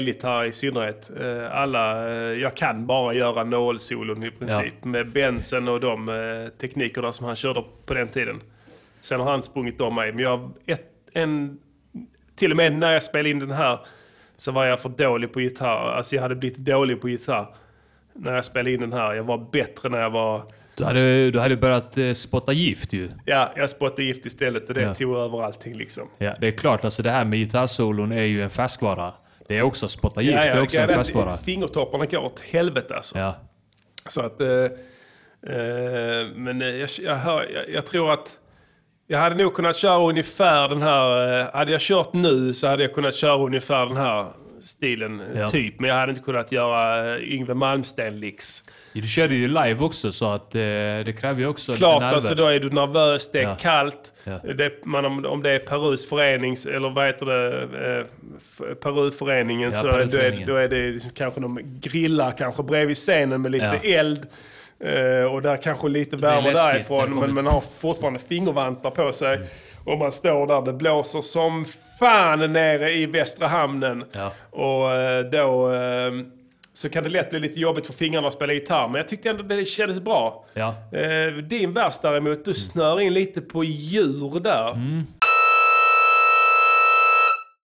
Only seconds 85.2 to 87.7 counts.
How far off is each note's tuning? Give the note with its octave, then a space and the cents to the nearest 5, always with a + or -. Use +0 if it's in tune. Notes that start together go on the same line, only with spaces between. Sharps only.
E6 +0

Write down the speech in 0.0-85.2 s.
elgitarr i synnerhet. Eh, alla, eh, jag kan bara göra Noel-solon i princip. Med Benson och de eh, teknikerna som han körde på den tiden. Sen har han sprungit om mig. Men jag, ett, en, till och med när jag spelade in den här så var jag för dålig på gitarr. Alltså jag hade blivit dålig på gitarr när jag spelade in den här. Jag var bättre när jag var Du hade, du hade börjat eh, spotta gift ju. Ja, jag spottade gift istället och det Ja. tog över allting liksom. Ja, det är klart, alltså det här med gitarrsolon är ju en färskvara. Det är också spotta gift, det är också en färskvara. Fingertopparna går åt helvete alltså. Ja. Så att... Eh, eh, men eh, jag, jag, hör, jag, jag tror att... Jag hade nog kunnat köra ungefär den här... Eh, hade jag kört nu så hade jag kunnat köra ungefär den här stilen, eh, Ja. typ. Men jag hade inte kunnat göra eh, Yngwie Malmsteen-licks. Du körde ju live också så att eh, det kräver ju också Klart, nerver. alltså då är du nervös, det är Ja. kallt. Ja. Det, man, om, om det är Perus förenings, eller vad heter det, eh, Peruföreningen, så då, är, då är det liksom, kanske de grillar kanske bredvid scenen med lite eld. Eh, och där kanske lite är värme därifrån, men man har fortfarande fingervantar på sig. Och man står där, det blåser som fan nere i Västra Hamnen. Och eh, då eh, så kan det lätt bli lite jobbigt för fingrarna att spela gitarr. Men jag tyckte ändå det kändes bra. Ja. Eh, din vers däremot, du snör in lite på djur där.